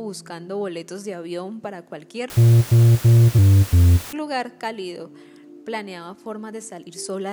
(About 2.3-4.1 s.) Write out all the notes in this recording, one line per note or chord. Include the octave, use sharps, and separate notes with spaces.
A#2
A#2
A#2
A#2
G2
F2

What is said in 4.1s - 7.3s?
lugar cálido, planeaba formas de salir sola